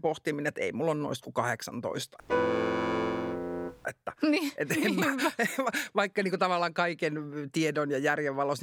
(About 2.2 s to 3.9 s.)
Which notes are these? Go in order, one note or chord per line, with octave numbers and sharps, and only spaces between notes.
F2 A2 B4